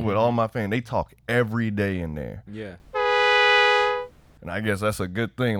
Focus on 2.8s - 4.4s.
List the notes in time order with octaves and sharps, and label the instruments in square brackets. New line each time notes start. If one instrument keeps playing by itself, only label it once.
[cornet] G#4 [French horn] B4